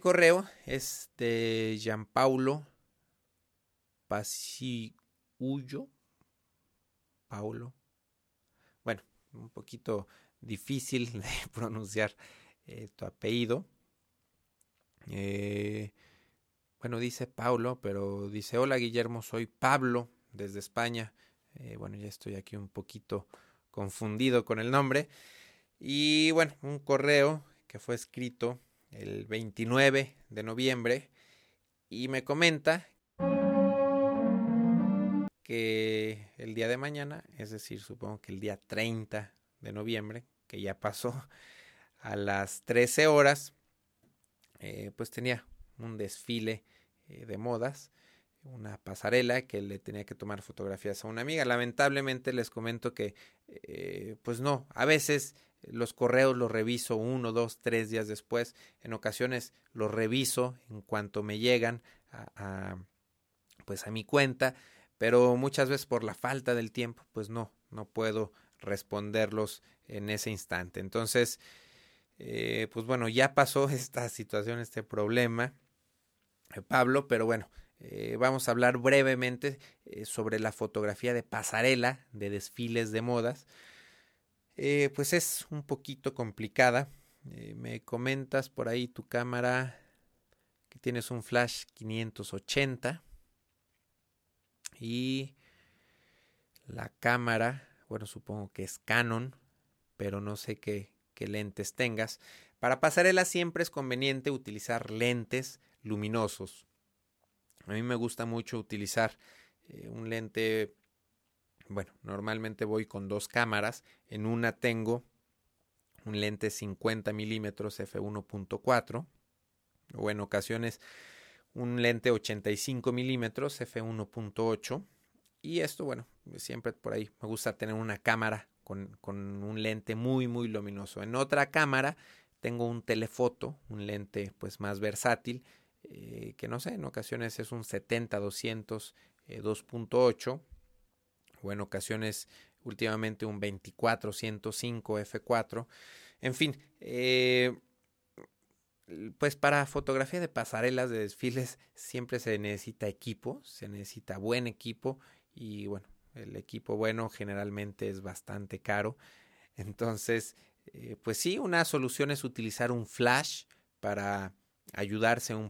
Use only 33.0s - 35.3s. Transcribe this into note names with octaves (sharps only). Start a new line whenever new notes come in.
F3 C#4
A3
G3
G3 C#4
A3 A#3
G3
E3 A#3
F3
G3 D4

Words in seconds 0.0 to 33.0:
correo es de Gianpaulo Pasiullo. Paulo. Bueno, un poquito difícil de pronunciar eh, tu apellido. Eh, bueno, dice Paulo, pero dice, hola Guillermo, soy Pablo desde España. Eh, bueno, ya estoy aquí un poquito confundido con el nombre. Y bueno, un correo que fue escrito el 29 de noviembre y me comenta